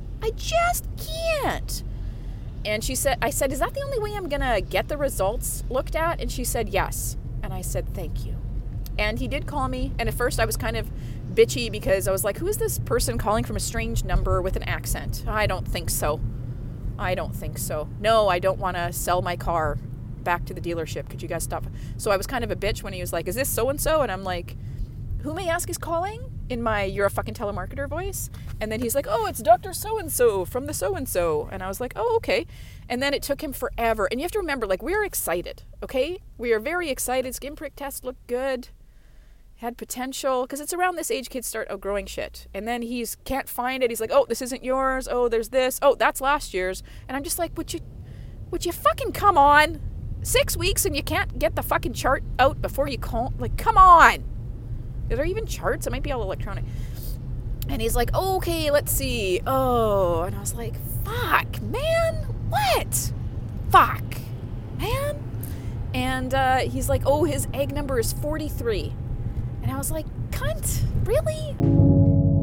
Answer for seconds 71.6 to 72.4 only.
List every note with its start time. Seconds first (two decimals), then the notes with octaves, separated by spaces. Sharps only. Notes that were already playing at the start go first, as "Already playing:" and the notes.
Already playing: G#1 C#3 E3
71.78 F#2